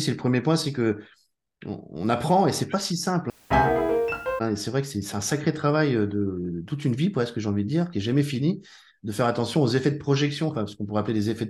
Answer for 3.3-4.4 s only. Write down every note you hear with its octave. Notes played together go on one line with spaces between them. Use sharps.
C#2 C3 D#5 E5 G#5 G6
A#3 B3 E4
E4 G#4
A#3
F6 E7
C5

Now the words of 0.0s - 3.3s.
C'est le premier point, c'est que on, apprend et c'est pas si simple.